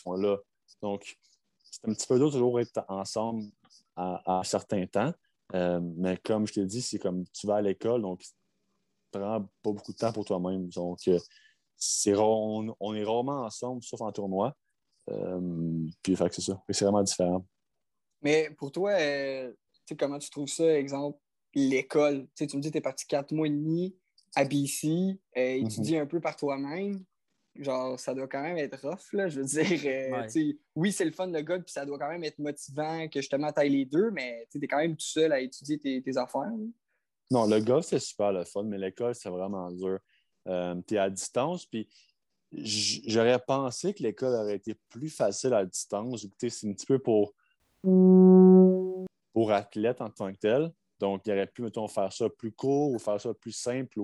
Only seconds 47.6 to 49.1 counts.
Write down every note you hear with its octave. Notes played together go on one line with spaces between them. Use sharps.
F#3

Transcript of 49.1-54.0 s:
pour athlète en tant que tel. Donc, il aurait pu, mettons, faire ça plus court ou faire ça plus simple ou